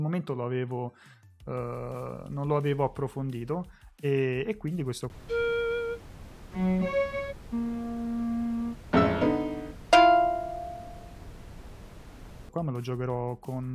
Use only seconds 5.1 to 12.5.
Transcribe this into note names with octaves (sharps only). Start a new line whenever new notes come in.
A#4
F#3
C#5
A#3
A1 F2 C#3 G#3 E5 E6
D3 B3 D#4
E4 F4 F5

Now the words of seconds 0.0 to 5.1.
momento lo avevo, uh, non lo avevo approfondito. E, e, quindi questo